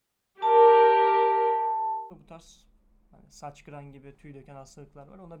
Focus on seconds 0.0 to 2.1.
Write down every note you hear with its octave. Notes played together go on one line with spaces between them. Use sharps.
G4 A#4 A5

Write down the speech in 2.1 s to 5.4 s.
bu tarz hani saç kıran gibi tüy döken hastalıklar var. Ona